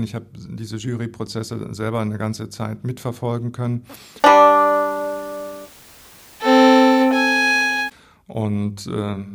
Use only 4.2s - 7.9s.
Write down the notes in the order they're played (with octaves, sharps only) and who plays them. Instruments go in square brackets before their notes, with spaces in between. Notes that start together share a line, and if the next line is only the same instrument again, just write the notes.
[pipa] G3 D4
[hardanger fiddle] C4 A4
G#5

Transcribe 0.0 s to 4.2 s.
Ich habe diese Juryprozesse selber eine ganze Zeit mitverfolgen können.